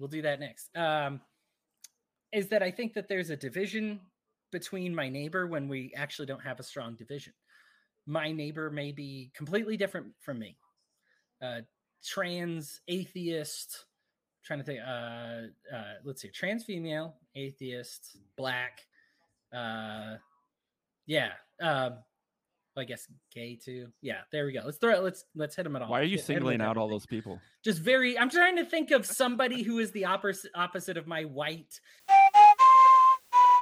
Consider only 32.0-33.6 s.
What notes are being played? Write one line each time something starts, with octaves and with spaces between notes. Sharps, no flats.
G5
G#5
C6
B5